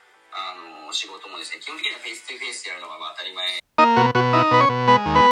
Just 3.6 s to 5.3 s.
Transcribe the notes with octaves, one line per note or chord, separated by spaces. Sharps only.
A#3 D#4 D#5
B2 F#4
B2 F#4
D#4 E4
B2 B4
C#4 C#5
B2
G#3 B3 B4
D#2
B3 B4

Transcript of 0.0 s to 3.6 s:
あの仕事もですね基本的にはフェイス2フェイスでやるのがまあ当たり前